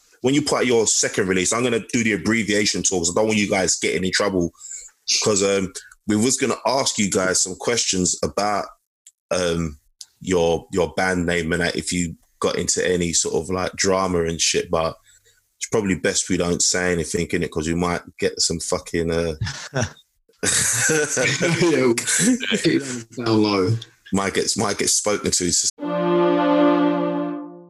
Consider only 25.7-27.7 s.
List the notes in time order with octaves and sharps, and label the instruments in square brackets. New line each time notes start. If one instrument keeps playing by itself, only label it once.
[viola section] F3 D4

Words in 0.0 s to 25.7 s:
When you put out your second release, I'm gonna do the abbreviation talks. I don't want you guys getting in trouble because um, we was gonna ask you guys some questions about um, your your band name and if you got into any sort of like drama and shit, but it's probably best we don't say anything in it because we might get some fucking uh, low. Might get might get spoken to